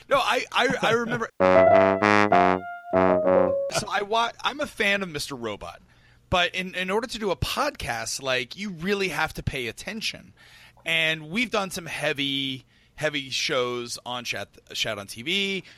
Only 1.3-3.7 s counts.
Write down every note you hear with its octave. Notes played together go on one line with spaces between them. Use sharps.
F#2 C#5
E5
F5
G2 E5
G#2
F#2 F5
F#2 E5
D#5
F#2 C#5
C5
C#5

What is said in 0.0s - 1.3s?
No, I, I, I remember.